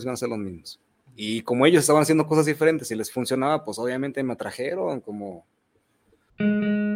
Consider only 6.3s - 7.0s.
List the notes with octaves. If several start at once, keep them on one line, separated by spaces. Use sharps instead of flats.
G#3
G#3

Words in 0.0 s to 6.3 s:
iban a ser los mismos. Y como ellos estaban haciendo cosas diferentes y les funcionaba, pues obviamente me atrajeron como,